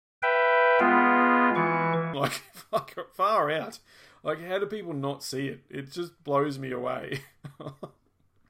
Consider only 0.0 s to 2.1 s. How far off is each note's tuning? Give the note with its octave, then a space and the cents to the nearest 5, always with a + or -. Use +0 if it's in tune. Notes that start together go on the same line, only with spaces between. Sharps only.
B4 +0 E5 +20 G5 +0
G#3 +0 B3 +0 F4 +0
E3 +0 C#6 +20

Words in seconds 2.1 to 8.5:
Like, fuck, far out. Like, how do people not see it? It just blows me away.